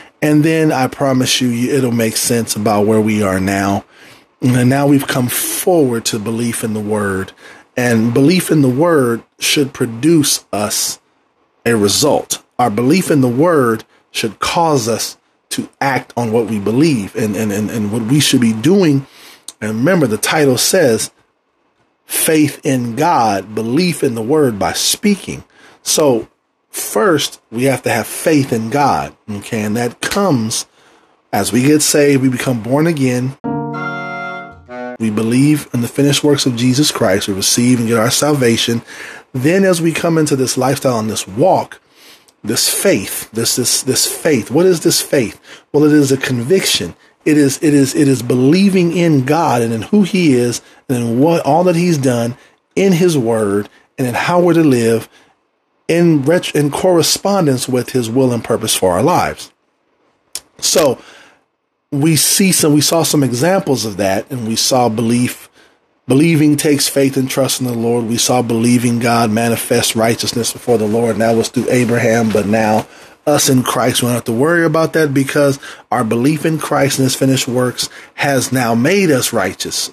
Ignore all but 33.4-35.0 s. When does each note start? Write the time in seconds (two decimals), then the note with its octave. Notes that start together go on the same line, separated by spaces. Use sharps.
33.44 D3 A#3
33.73 F#3 F5
34.69 B2